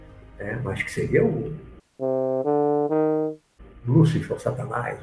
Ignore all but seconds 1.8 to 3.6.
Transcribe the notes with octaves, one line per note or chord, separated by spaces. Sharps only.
C3
D3
D#3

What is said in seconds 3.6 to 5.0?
Lúcifer, o Satanás,